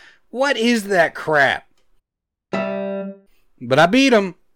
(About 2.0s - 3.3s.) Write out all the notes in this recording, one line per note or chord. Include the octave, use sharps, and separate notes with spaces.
G3 E5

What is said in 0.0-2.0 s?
What is that crap?